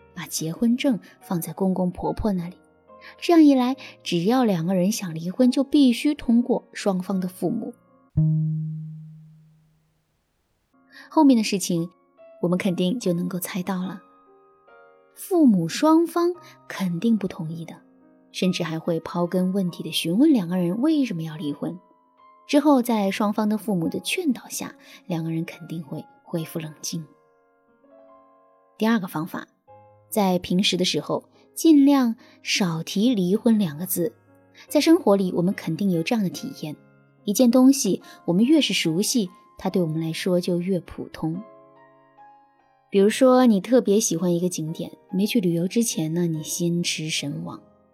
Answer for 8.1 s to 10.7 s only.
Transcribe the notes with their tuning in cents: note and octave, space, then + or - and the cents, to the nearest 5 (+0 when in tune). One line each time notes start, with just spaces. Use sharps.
D#3 +10